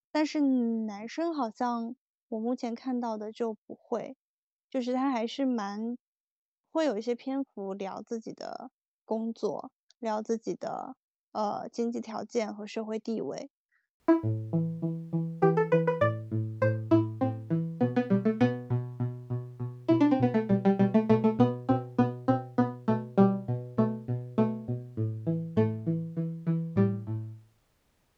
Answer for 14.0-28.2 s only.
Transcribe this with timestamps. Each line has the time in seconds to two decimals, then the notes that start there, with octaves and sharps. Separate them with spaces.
14.08 E4
14.23 A2
14.53 E3
14.82 E3
15.13 E3
15.42 E3 G4
15.57 A4
15.72 E3 B4
15.87 B4
16.01 A2 D5
16.32 A2
16.62 A2 C5
16.91 A2 E4
17.21 A2 C4
17.50 E3
17.81 B2 B3
17.96 B3
18.10 B2 G3
18.25 A3
18.41 B2 B3
18.70 B2
19.00 B2
19.30 B2
19.60 B2
19.88 B2 E4
20.01 D4
20.11 C4
20.20 B2 B3
20.34 A3
20.49 B2 G3
20.65 G3
20.79 B2 G3
20.94 A3
21.10 B2 A3
21.24 A3
21.39 B2 B3
21.69 B2 C4
21.98 B2 B3
22.28 B2 C4
22.58 B2 B3
22.88 B2 A3
23.18 B2 G3
23.48 B2
23.77 B2 A3
24.08 B2
24.38 B2 A3
24.68 B2
24.97 A2
25.27 E3
25.56 A2 A3
25.87 E3
26.17 E3
26.47 E3
26.76 A2 G3
27.07 A2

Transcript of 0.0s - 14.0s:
但是男生好像。我目前看到的就不会，就是他还是蛮会有一些篇幅聊自己的工作，聊自己的呃经济条件和社会地位。